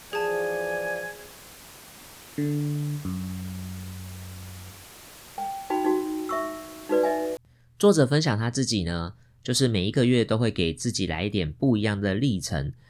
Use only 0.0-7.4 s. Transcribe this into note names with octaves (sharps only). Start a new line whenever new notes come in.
E3 F3 G#4 D5 G#5 A5
D3
F#2
G5
D#4 F#4 G5 B5
D#4 F#4
E5 C#6 E6
D#4 F#4 B4 D5
D#5 E5 G#5